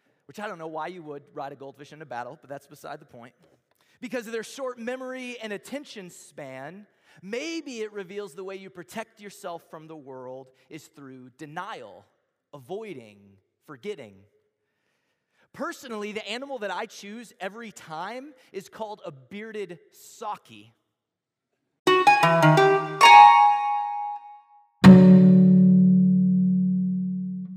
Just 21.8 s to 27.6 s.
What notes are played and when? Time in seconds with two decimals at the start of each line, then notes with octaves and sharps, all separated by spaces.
21.87 F#4
22.07 G#5
22.23 E3
22.42 D#3
22.57 G4
23.01 G#5 A#5 C#6
24.84 D3 F#3